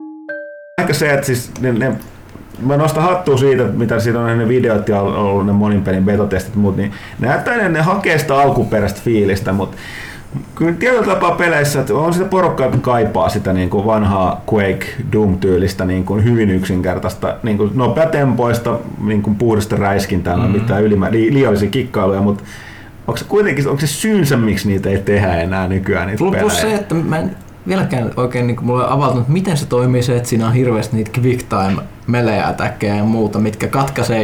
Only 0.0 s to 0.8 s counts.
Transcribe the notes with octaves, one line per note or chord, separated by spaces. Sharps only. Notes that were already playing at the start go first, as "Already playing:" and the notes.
Already playing: D#4
D5 G6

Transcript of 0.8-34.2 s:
ehkä se, että siis ne, ne mä nostan hattua siitä, mitä siinä on ne videot ja on ollut ne monin pelin betotestit ja muut, niin näyttää ne, ne hakee sitä alkuperäistä fiilistä, mutta kyllä tietyllä tapaa peleissä, että on sitä porukkaa, jotka kaipaa sitä niin kuin vanhaa Quake Doom-tyylistä niin kuin hyvin yksinkertaista, niin kuin nopeatempoista, niin kuin puhdasta räiskintää, mm. mitään ylimä, li, liiallisia kikkailuja, mutta onko se kuitenkin onko se syynsä, miksi niitä ei tehdä enää nykyään niitä Plus, pelejä? se, että mä en vieläkään oikein niin mulle avautunut, miten se toimii se, että siinä on hirveästi niitä quick time melejä ja muuta, mitkä katkaisee